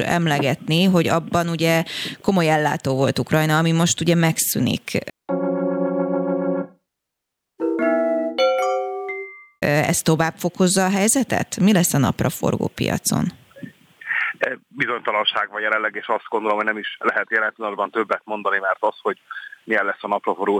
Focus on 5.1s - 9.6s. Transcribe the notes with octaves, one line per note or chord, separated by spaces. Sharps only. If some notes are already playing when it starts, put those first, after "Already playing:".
F3 F#3 C#4
E4 G4 A#4 B4
B3 D#4 E5
C5 F#5 D7
G4 F#5 D6 C#7
C7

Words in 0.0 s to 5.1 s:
emlegetni, hogy abban ugye komoly ellátó volt Ukrajna, ami most ugye megszűnik.